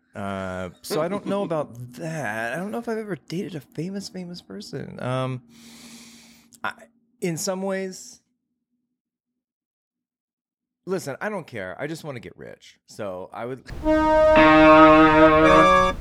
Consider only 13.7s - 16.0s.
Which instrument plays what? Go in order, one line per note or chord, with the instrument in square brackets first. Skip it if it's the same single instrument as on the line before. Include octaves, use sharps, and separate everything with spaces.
[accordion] D#4
[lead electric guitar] D#3
[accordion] F#3 C#5 D6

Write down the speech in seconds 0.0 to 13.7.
Uh, so I don't know about that. I don't know if I've ever dated a famous, famous person. Um, I, in some ways, listen, I don't care. I just want to get rich. So I would.